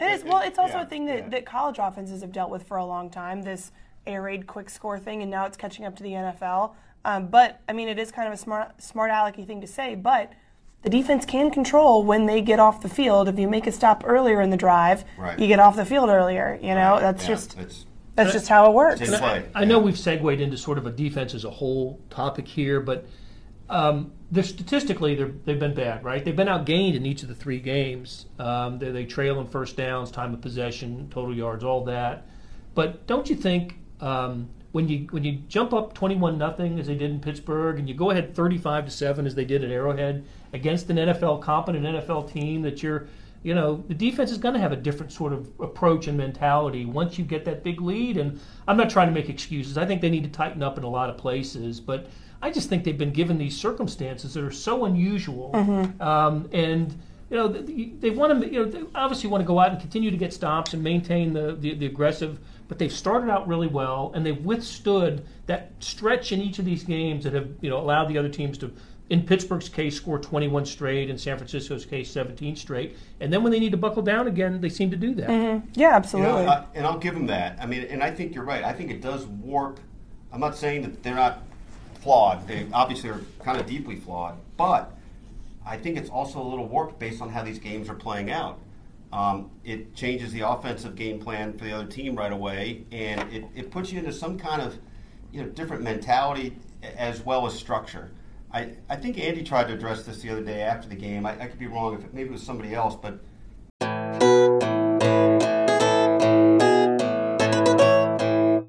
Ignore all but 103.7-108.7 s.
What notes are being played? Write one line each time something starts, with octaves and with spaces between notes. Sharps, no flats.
A2 E3
B2 B4
A2 E3
A2 E3 B4
A2 E3
G#4
A2 E3 A4
A2 E3
B2 G#4
A2 E3
A2 E3 A4
B4
B4
A2 E3 C#5
A2 E3